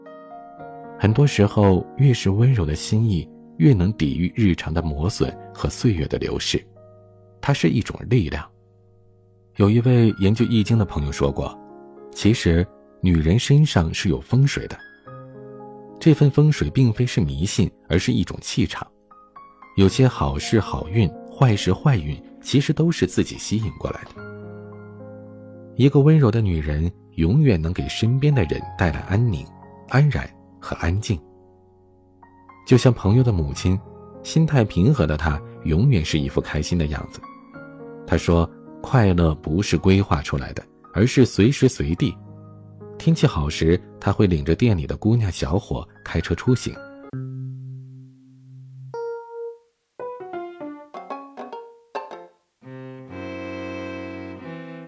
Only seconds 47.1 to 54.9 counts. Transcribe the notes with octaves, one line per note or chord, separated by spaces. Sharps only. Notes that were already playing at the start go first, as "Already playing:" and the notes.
C3
A#4
B4
F#4
F4
D4
F#3 C4 F5
C#4 G#5
C#3 G#3 B3
A#4
C5 D5 A5
F3 A4
C3
F#2 E4 C5
E3 C4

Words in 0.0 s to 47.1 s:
很多时候，越是温柔的心意，越能抵御日常的磨损和岁月的流逝。它是一种力量。有一位研究易经的朋友说过：“其实，女人身上是有风水的。”这份风水并非是迷信，而是一种气场。有些好事好运，坏事坏运，其实都是自己吸引过来的。一个温柔的女人，永远能给身边的人带来安宁、安然和安静。就像朋友的母亲，心态平和的她，永远是一副开心的样子。他说：“快乐不是规划出来的，而是随时随地。”天气好时，他会领着店里的姑娘小伙开车出行，